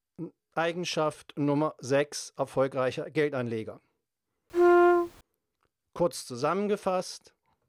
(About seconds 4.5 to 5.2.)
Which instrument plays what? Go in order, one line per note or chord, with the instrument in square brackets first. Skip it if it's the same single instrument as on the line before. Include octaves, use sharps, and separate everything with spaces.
[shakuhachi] F4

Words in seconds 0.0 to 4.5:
Eigenschaft Nummer 6 erfolgreicher Geldanleger.